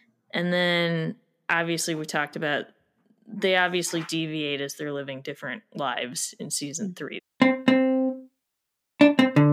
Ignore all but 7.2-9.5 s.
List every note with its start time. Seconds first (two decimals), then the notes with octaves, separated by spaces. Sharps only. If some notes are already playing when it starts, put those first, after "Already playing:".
7.42 C4
7.68 C4
9.01 D4
9.19 C4
9.36 D3